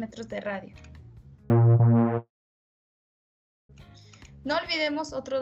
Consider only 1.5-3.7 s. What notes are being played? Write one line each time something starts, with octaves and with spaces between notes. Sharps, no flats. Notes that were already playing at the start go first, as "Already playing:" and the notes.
Already playing: A#2
A#2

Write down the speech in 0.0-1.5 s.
metros de radio.